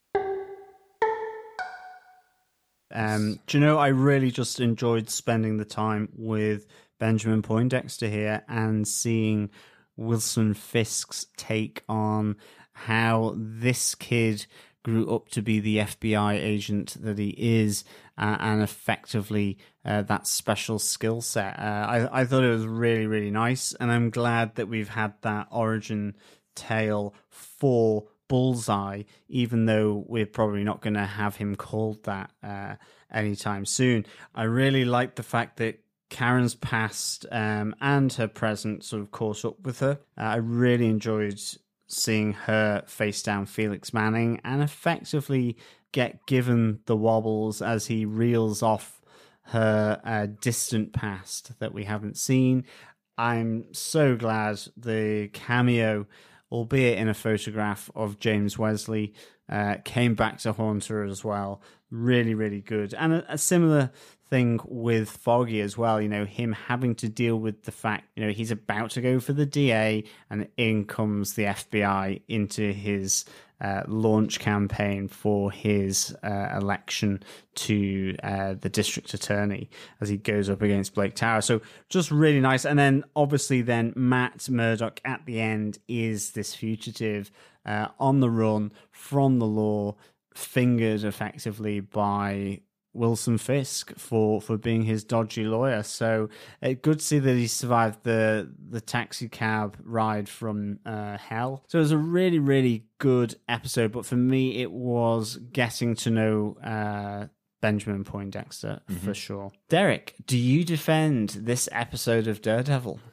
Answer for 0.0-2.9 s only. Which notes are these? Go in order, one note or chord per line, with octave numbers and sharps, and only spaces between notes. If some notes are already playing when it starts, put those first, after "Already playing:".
G4
A4
F#5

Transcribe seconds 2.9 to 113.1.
Um, do you know, I really just enjoyed spending the time with Benjamin Poindexter here and seeing Wilson Fisk's take on how this kid grew up to be the FBI agent that he is, uh, and effectively uh, that special skill set. Uh, I, I thought it was really, really nice, and I'm glad that we've had that origin tale for Bullseye, even though we're probably not going to have him called that uh, anytime soon. I really like the fact that Karen's past um, and her present sort of caught up with her. Uh, I really enjoyed seeing her face down Felix Manning and effectively get given the wobbles as he reels off her uh, distant past that we haven't seen. I'm so glad the cameo, albeit in a photograph of James Wesley, uh, came back to haunt her as well. Really, really good. And a, a similar thing with Foggy as well, you know, him having to deal with the fact, you know, he's about to go for the DA and in comes the FBI into his uh, launch campaign for his uh, election to uh, the district attorney as he goes up against Blake Tower. So just really nice. And then obviously then Matt Murdock at the end is this fugitive uh, on the run from the law, fingered effectively by Wilson Fisk for, for being his dodgy lawyer. So uh, good to see that he survived the the taxi cab ride from uh, hell. So it was a really really good episode. But for me, it was getting to know uh, Benjamin Poindexter for sure. Derek, do you defend this episode of Daredevil?